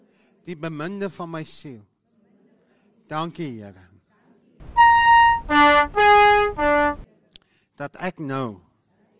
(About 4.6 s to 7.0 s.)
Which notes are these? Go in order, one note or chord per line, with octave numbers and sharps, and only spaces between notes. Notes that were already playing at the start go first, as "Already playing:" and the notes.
A#5
D4
G#4
D4